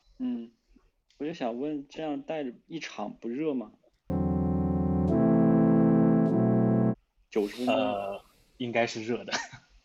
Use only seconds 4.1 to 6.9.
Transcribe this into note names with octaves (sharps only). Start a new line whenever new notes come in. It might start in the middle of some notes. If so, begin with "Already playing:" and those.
Already playing: E2 D3 F#3 C4
C3 E3 A3 C4 E4
B2 F#3 A3 C4 E4